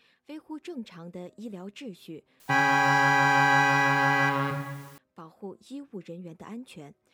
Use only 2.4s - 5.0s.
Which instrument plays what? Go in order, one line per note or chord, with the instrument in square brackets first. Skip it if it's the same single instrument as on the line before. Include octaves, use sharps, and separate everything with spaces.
[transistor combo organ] C#3 [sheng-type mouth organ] G5 G#5 B5